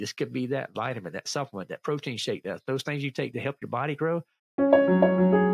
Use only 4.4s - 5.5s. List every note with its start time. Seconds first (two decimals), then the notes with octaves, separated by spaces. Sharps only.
4.58 C#4
4.73 C#5
4.87 F#3
5.02 C#5
5.18 F#3
5.33 G#4